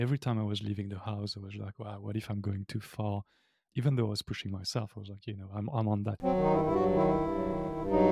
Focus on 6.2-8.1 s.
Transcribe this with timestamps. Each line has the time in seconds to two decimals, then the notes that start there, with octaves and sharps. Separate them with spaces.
6.23 F#3 C4
6.36 D#3
6.43 D#4
6.51 G2 E4
6.64 G2 E4
6.75 F#3 F#4
6.92 D#3 E4
7.07 G2 E4
7.21 G2
7.35 F#3
7.48 D#3
7.63 G2
7.77 G2
7.91 F#3 D#4